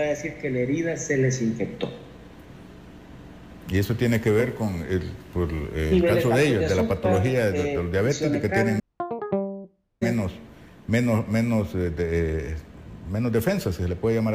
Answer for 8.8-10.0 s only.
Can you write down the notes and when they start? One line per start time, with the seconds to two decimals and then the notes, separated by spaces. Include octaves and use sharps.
9.00 F4
9.11 A#3
9.22 G#4
9.32 G3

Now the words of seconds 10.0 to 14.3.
menos, menos, menos, eh, menos defensa, si se le puede llamar